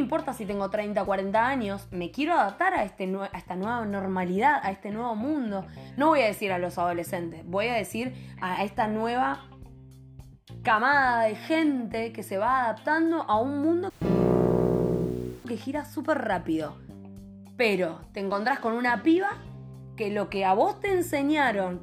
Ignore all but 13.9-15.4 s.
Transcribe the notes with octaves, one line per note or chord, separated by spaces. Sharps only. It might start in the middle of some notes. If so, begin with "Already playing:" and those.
B1 E3 F3 G3